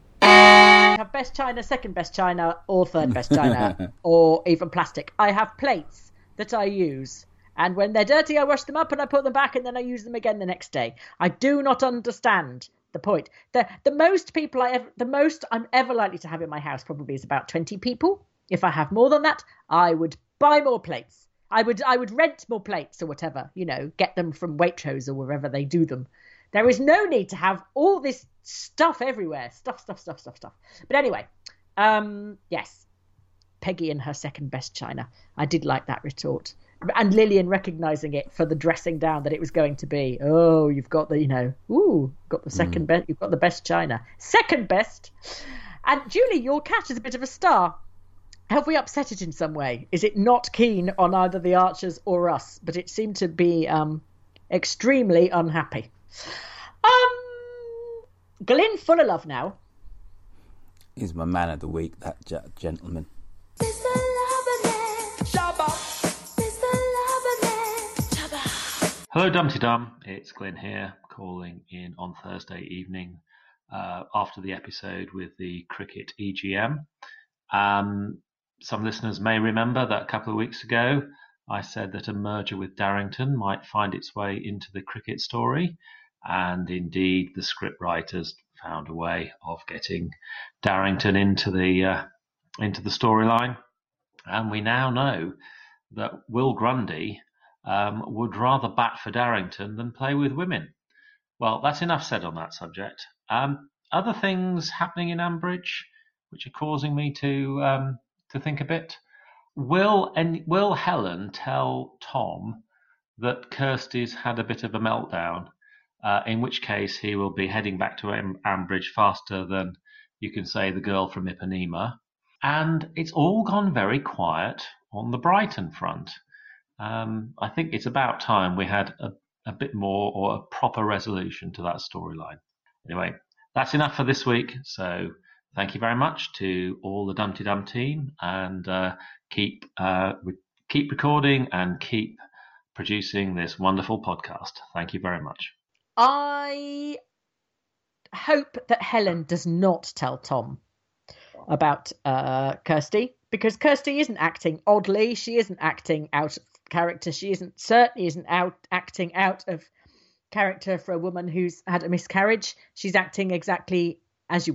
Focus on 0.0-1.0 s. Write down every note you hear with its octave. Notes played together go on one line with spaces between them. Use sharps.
G#3 F#4